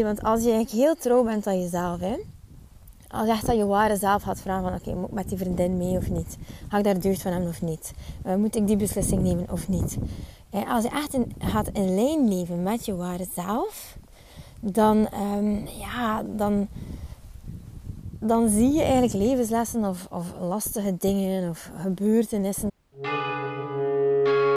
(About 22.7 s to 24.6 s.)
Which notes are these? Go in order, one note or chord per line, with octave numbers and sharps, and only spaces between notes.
C#3
D3 D4 G#4 B4
C#3
C#3
C#3
D3
C#3
C#4 G#4 C#5 G#5